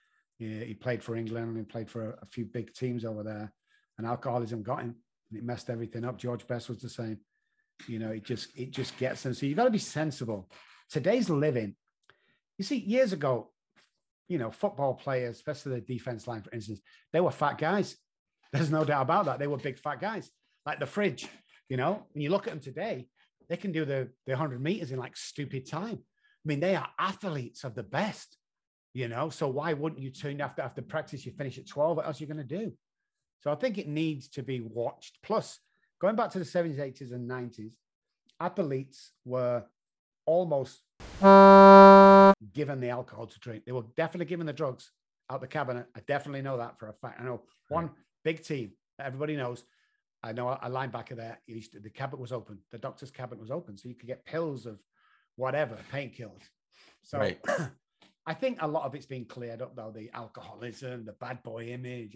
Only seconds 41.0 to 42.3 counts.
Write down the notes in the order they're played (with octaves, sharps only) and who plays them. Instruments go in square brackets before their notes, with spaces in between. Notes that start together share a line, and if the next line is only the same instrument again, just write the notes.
[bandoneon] G3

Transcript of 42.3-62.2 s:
given the alcohol to drink. They were definitely given the drugs out the cabinet. I definitely know that for a fact. I know one big team everybody knows. I know a linebacker there. To, the cabinet was open. The doctor's cabinet was open, so you could get pills of whatever painkillers. So right. I think a lot of it's been cleared up though. The alcoholism, the bad boy image.